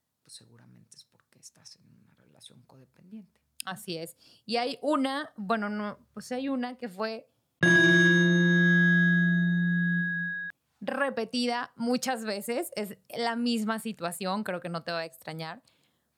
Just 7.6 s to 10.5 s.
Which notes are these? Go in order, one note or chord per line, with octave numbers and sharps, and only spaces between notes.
F3 E4 G#6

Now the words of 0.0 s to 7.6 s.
pues seguramente es porque estás en una relación codependiente. Así es. Y hay una, bueno, no, pues hay una que fue